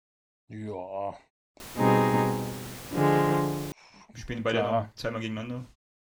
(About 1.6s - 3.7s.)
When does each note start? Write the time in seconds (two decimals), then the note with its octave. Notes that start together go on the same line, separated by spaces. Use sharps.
1.76 B2 G3 C4 D#4 G#4
2.91 D3 F3 G#3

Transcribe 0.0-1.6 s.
Ja.